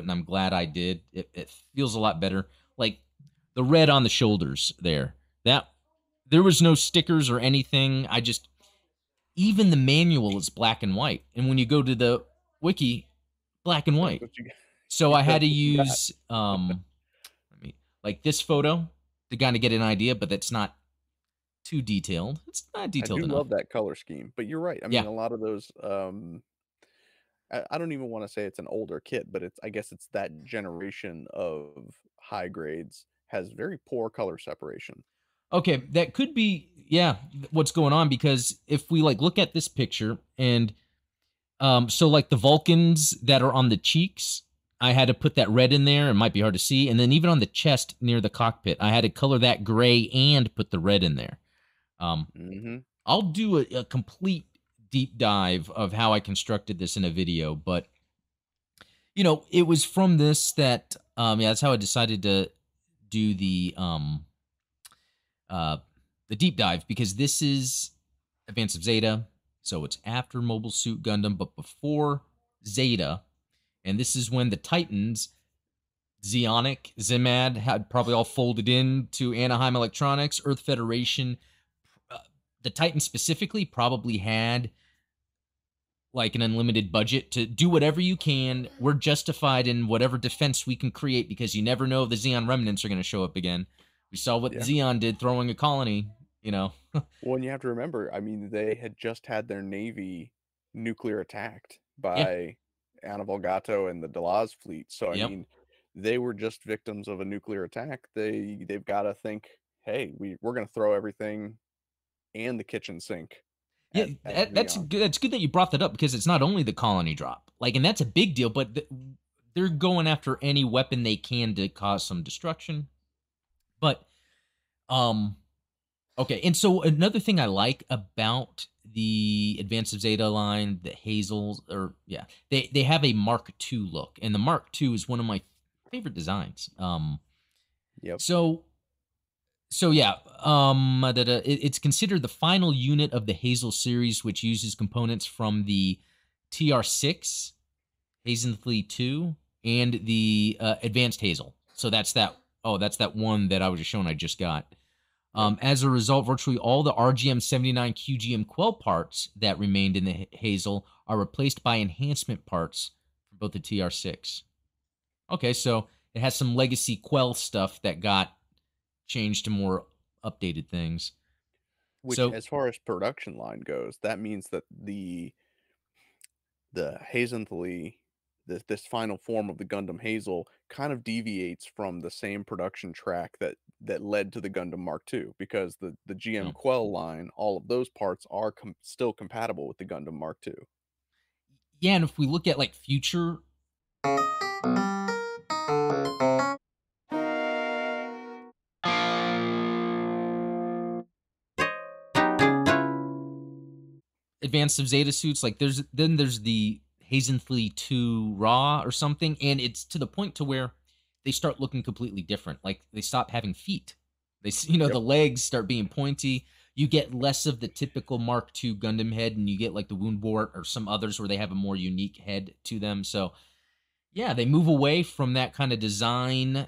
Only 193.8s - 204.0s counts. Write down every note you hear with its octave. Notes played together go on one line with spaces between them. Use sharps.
C#3
D#5
G4
B1
G3
A#4
D#4
D3
C#2
C6
C3
C#4
B3 D#4 F#4 A#4 D#5 F5
F3 A#3
C5 C#5 D#5
F#3 B3 D#4 G4
C#3 G#4 D5
E4 F4 B4 C#5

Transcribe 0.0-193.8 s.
and I'm glad I did. It, it feels a lot better. Like the red on the shoulders there. That there was no stickers or anything. I just even the manual is black and white. And when you go to the wiki, black and white. What you got? So I had to use um like this photo to kind of get an idea, but that's not too detailed. It's not I detailed do enough. love that color scheme, but you're right. I mean, Yeah. a lot of those. Um, I, I don't even want to say it's an older kit, but it's. I guess it's that generation of high grades has very poor color separation. Okay, that could be yeah, what's going on because if we like look at this picture and um so like the Vulcans that are on the cheeks, I had to put that red in there. It might be hard to see. And then even on the chest near the cockpit, I had to color that gray and put the red in there. Um hmm I'll do a, a complete deep dive of how I constructed this in a video, but you know, it was from this that um yeah, that's how I decided to do the um uh the deep dive because this is Advance of Zeta, so it's after Mobile Suit Gundam but before Zeta, and this is when the Titans Zeonic, Zimmad had probably all folded in to Anaheim Electronics, Earth Federation uh, the Titans specifically probably had like an unlimited budget to do whatever you can. We're justified in whatever defense we can create because you never know if the Zeon remnants are going to show up again. We saw what Yeah. Zeon did throwing a colony, you know. Well, and you have to remember, I mean, they had just had their navy nuclear attacked by Anavel Gato and the Delaz fleet. So I Yep. mean, they were just victims of a nuclear attack. They they've got to think, hey, we we're going to throw everything and the kitchen sink. Yeah, at- at that, that's good. That's good that you brought that up because it's not only the colony drop, like, and that's a big deal. But th- they're going after any weapon they can to cause some destruction. But, um, okay. And so another thing I like about the Advance of Zeta line, the Hazels, or yeah, they they have a Mark II look, and the Mark II is one of my favorite designs. Um, Yep. so, so yeah, um, da- da- it- it's considered the final unit of the Hazel series, which uses components from the TR6, Haze'n-thley 2, and the uh, Advanced Hazel. So that's that. Oh, that's that one that I was just showing. I just got. Um, as a result, virtually all the RGM 79 QGM Quel parts that remained in the Hazel are replaced by enhancement parts for both the TR6. Okay, so it has some legacy Quel stuff that got changed to more updated things. Which, So- as far as production line goes, that means that the the Haze'n-thley, this this final form of the Gundam Hazel, kind of deviates from the same production track that that led to the Gundam Mark II, because the the GM Oh. Quel line, all of those parts are com- still compatible with the Gundam Mark II. Yeah, and if we look at like future